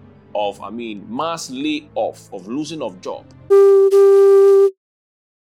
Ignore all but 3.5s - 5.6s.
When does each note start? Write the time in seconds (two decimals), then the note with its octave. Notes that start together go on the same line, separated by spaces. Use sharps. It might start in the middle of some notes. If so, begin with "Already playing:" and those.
Already playing: G4
3.91 G4